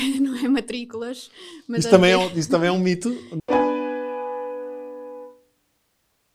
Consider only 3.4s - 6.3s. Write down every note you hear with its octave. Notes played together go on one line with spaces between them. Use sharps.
B3 D4 B4 G#5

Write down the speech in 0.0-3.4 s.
não é matrículas. Mas isso, também é, um, isso também é um mito?